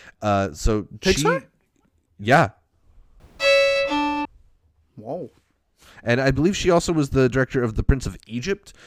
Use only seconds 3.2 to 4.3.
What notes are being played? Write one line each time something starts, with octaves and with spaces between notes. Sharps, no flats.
C#5 E5
D4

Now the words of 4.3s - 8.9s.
Whoa. And I believe she also was the director of The Prince of Egypt.